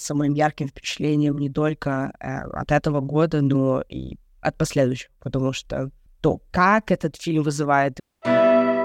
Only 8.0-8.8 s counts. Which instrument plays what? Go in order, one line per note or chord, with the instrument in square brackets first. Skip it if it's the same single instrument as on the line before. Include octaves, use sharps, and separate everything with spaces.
[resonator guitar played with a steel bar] B2 G3 B3 E4 [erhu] E5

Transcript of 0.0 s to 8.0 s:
самым ярким впечатлением не только э, от этого года, но и от последующих. Потому что то, как этот фильм вызывает